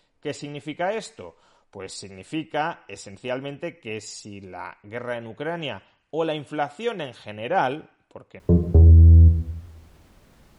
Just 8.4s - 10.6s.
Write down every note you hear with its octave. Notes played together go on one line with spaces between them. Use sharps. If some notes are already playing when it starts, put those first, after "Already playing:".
F2
E2